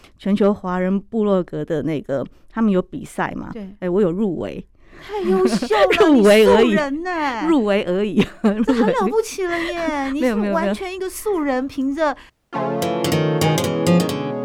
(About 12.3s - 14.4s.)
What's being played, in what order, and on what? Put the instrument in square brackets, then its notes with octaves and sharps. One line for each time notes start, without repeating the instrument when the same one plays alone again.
[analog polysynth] C#3 F3 A3 C#4 F4
[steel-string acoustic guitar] E3
D3
D#3
[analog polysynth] B2 G#3 C#4 [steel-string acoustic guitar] D#3
[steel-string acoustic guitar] F3
E3
F3
D#3
D3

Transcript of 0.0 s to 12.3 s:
全球华人部落格的那个，他们有比赛嘛？对，哎，我有入围。太优秀了， 入围而已，入围而已，这很了不起了耶！你是完全一个素人，凭着